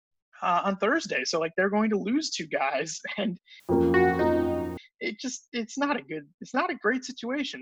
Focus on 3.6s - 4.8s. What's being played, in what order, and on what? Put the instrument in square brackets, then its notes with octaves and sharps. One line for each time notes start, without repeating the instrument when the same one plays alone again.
[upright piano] F2 F3 A#3 C#4
[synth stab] F#4
[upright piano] F2 F3 A#3 C#4 [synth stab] D#4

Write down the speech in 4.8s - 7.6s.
it just it's not a good it's not a great situation.